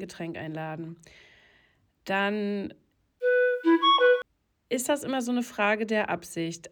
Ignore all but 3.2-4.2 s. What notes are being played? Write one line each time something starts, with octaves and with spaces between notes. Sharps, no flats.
B4
E4
C#6
B4